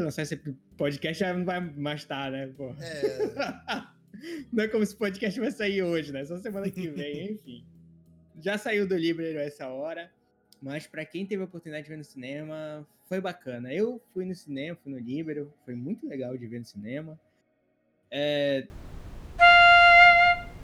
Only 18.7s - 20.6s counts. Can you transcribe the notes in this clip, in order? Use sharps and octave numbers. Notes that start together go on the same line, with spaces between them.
F5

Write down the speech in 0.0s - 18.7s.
lançar esse podcast já não vai mais estar, né? Pô. É. não é como se o podcast vai sair hoje, né? Só semana que vem, enfim. Já saiu do Library essa hora. Mas para quem teve a oportunidade de ver no cinema, foi bacana. Eu fui no cinema, fui no Libero, foi muito legal de ver no cinema. É,